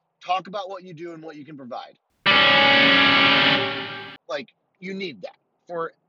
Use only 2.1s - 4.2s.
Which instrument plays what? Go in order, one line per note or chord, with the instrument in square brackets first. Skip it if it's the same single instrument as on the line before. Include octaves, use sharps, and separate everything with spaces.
[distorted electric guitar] G3 C#4